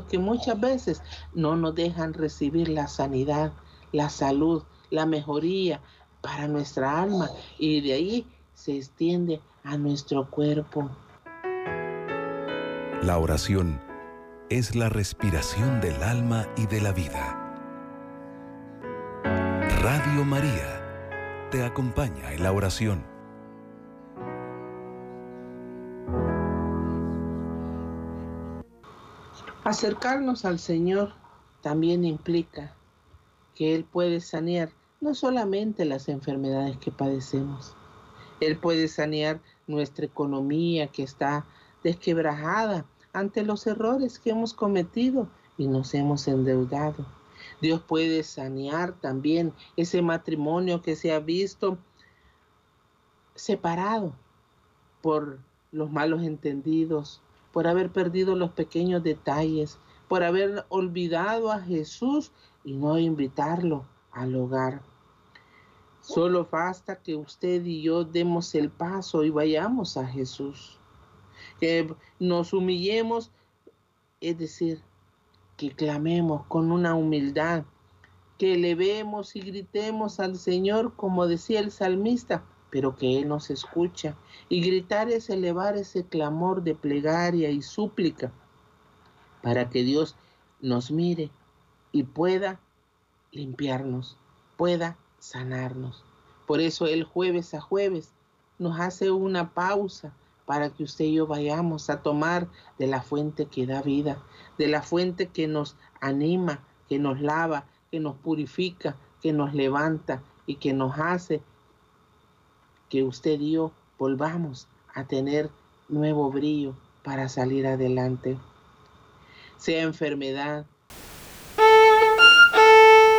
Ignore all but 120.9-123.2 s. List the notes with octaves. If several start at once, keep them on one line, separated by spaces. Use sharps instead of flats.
A4
F6
A4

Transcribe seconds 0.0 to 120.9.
que muchas veces no nos dejan recibir la sanidad, la salud, la mejoría para nuestra alma y de ahí se extiende a nuestro cuerpo. La oración es la respiración del alma y de la vida. Radio María te acompaña en la oración. Acercarnos al Señor también implica que Él puede sanear no solamente las enfermedades que padecemos, Él puede sanear nuestra economía que está desquebrajada ante los errores que hemos cometido y nos hemos endeudado. Dios puede sanear también ese matrimonio que se ha visto separado por los malos entendidos, por haber perdido los pequeños detalles, por haber olvidado a Jesús y no invitarlo al hogar. Solo basta que usted y yo demos el paso y vayamos a Jesús. Que nos humillemos, es decir, que clamemos con una humildad, que elevemos y gritemos al Señor como decía el salmista, pero que Él nos escucha. Y gritar es elevar ese clamor de plegaria y súplica para que Dios nos mire y pueda limpiarnos, pueda sanarnos. Por eso el jueves a jueves nos hace una pausa para que usted y yo vayamos a tomar de la fuente que da vida, de la fuente que nos anima, que nos lava, que nos purifica, que nos levanta y que nos hace que usted y yo volvamos a tener nuevo brillo, para salir adelante. Sea enfermedad,